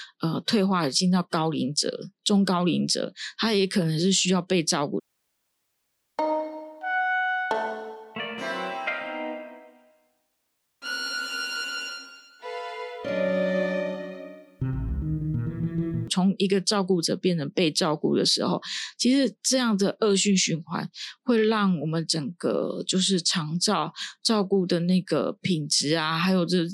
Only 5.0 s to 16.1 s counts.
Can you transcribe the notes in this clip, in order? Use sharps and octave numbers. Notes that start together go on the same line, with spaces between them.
D#4
F#5
A3
A3 A#3 D5
F#3 A#3 C4 E4 B4
D#5 F5 G5
B3 D#4
F6 F#6
A4 B4 F5
F#3 C#4 D4 D5 D#5
C3
A1
C#2
D#3
D#3
A#2
E3
E3
E3
A#2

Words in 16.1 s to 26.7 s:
从一个照顾者变成被照顾的时候，其实这样的恶性循环会让我们整个就是长照照顾的那个品质啊，还有这